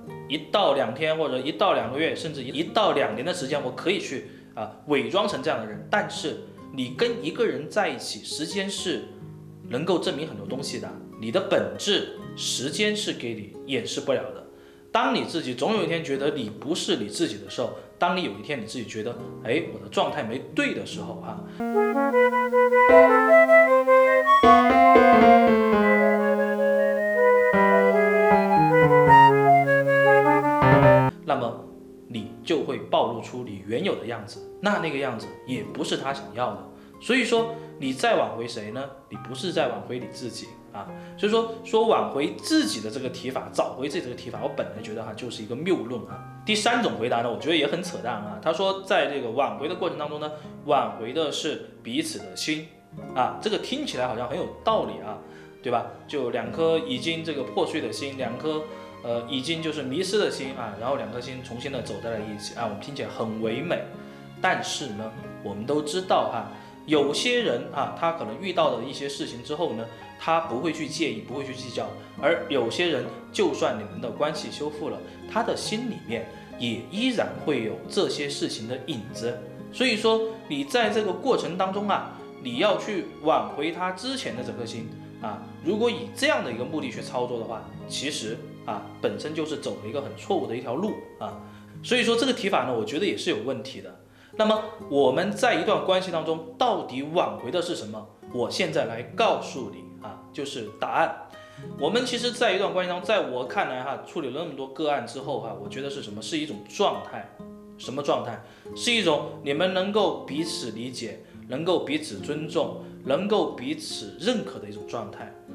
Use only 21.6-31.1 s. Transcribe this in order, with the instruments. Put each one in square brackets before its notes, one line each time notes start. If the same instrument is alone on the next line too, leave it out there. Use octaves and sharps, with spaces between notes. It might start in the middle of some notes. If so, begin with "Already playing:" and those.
Already playing: [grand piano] A#3
[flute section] G#4
C#4
B4
B4
B4
B4
[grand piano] C4 [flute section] E5
[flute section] A4
E5
E5
C5
C5
D#5
C#6
[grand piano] B3 [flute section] F5
[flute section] F5
[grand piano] C4
[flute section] C5
[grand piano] B3
[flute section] F5
[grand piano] A3
[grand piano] A#3 [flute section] C5
[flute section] C5
[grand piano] A3
[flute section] C5
[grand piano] G#3
[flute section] E5
C#5
C#5
C#5
C#5
D#5
D#5
B4
D#5
[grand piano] G3 [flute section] B4
[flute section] E5
G#4
E5
[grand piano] G3 [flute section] G#5
[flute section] G#5
[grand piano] D#3
[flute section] B4
[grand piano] D3
[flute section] B4
[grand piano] C#3 [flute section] A#5
[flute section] G#4
F5
C#5
C#5
G#4
D4
D4
[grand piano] C3 [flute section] D5
[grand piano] C#3
[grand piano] C3 [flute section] D5